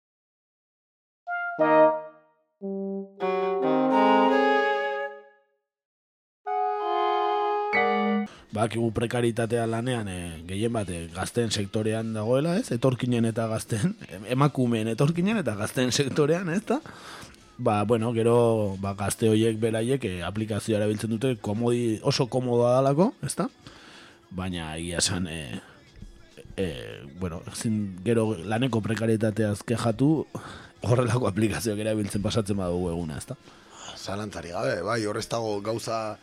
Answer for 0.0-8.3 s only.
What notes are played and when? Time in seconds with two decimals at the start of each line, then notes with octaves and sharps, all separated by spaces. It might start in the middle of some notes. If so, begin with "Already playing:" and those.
1.28 F5
1.59 D#3 A#3 D#4 D#5
2.63 G3
3.20 F#3 G4
3.62 D#3 C4
3.91 G#3 A4 A#5
4.31 G#4 C#5
6.47 G#4 F#5
6.82 F4 C6
7.73 G#3 A#4 D5 F#5 B6 C#7